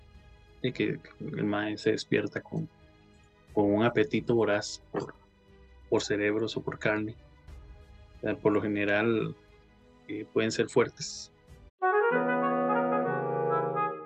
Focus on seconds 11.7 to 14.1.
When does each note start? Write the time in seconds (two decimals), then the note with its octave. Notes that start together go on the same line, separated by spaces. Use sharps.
11.82 F#4
11.92 G#4
12.01 A#4
12.10 C#2 C#3 E3 B3 B4
12.26 B4
12.41 C#5
12.66 G#4
12.73 A#4
12.89 G#4
13.04 D#2 C#3 E3 A#3 F#4
13.50 E4
13.75 G#4